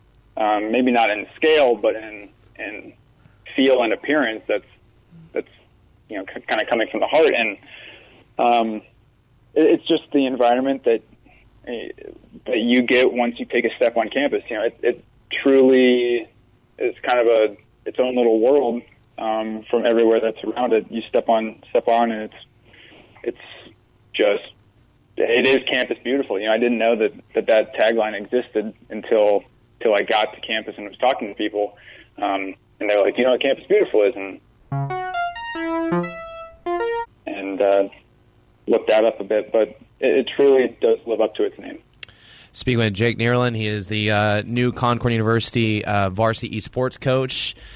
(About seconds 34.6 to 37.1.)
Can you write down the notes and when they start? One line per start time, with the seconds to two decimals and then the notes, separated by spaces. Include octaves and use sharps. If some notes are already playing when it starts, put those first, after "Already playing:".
34.72 C#3
34.90 F#4
35.14 F5
35.35 A#5
35.55 E4
35.92 F3
36.03 E5
36.66 F4
36.80 A#4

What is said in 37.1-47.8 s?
and uh, looked that up a bit, but it, it truly does live up to its name. Speaking with Jake Neerlin, he is the uh, new Concord University uh, varsity esports coach,